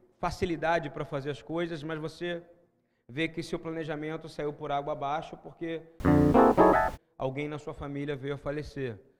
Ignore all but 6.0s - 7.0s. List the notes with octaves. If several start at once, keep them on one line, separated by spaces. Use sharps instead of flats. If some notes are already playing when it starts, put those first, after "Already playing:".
F2 D3
A#3 C4 E4 F#4 G#4 A4
F#3 D#4 E4 G#4 A4 C#5
D#5 E5 F#5 G#5 A5